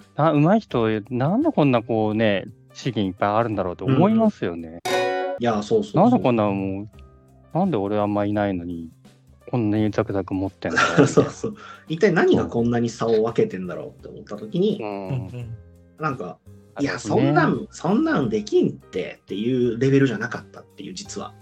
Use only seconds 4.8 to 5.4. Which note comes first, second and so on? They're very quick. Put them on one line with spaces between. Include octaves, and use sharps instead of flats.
F#4 C5 C#4 B4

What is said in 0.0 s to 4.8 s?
な上手い人、なんでこんなこうね、資源いっぱいあるんだろうと思いますよね。